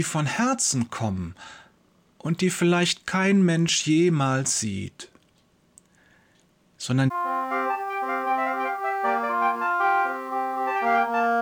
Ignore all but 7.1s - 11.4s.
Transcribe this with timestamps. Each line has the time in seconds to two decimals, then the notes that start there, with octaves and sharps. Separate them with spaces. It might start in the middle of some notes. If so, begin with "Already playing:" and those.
Already playing: F4
7.24 C4
7.51 G4 F5
7.70 A5
7.76 G4
7.89 G5
8.02 C4
8.08 F5
8.26 C4 G5
8.37 E5
8.46 F5
8.53 G4
8.59 G5
8.65 F5
8.78 G4
8.84 E5
9.04 A#3 D5
9.23 D5
9.29 F4
9.41 G5
9.55 F4
9.61 A5
9.80 G4 G5
10.05 C4
10.31 G4
10.56 G4
10.67 A5
10.75 G5
10.81 A#3 F5
10.94 G5
11.06 A#3
11.14 A5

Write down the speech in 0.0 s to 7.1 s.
von Herzen kommen und die vielleicht kein Mensch jemals sieht, sondern